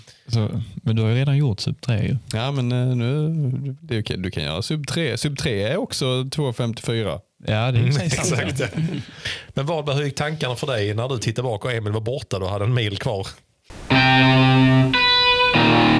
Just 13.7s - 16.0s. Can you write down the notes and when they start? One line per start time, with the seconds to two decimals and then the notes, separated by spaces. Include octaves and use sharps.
13.91 C3 G5
14.95 B4
15.55 A#2 D#3